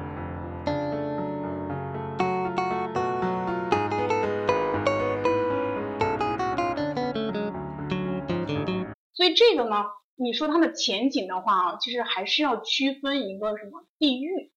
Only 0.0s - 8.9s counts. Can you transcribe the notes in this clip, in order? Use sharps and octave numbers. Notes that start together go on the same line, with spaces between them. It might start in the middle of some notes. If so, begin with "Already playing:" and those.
Already playing: F1 F2 D3
F2
F3
C#3 D4
A3
F#3
F#2
C#3
A3
F#3 F#4
F4
F#4
A3
B2 F#4
F#3
F4
G#2 G#4
G#4
B3
A4
G#3
G#1 B4
G#2
C#5
B3
A2 B4
C#4
G#3
B1 A4
G#4
A2
F#4
C#4
F4
D3 D4
B3
C#4
A3
F#3
G#3
D2
D3
F#3
C#4
G#2 F3
D3
A1
F#3